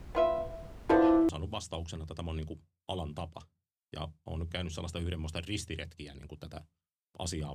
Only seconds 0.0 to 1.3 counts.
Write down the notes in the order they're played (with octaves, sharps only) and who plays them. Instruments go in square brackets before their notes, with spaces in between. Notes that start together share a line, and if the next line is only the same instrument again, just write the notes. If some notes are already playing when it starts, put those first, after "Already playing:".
[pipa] B3 F4 B4 E5
[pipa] D3 F3 B3 D4 [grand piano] E4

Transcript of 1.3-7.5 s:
saanut vastauksena, että tämä on niin kuin alan tapa. Ja olen nyt käynyt sellaista yhdenmoista ristiretkiä niin kuin tätä asiaa